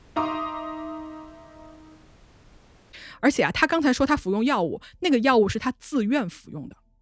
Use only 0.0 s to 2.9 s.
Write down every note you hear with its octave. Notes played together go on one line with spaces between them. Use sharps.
D#4 E5 A#5 C6 D6 D#6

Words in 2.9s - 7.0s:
而且啊，他刚才说他服用药物，那个药物是他自愿服用的。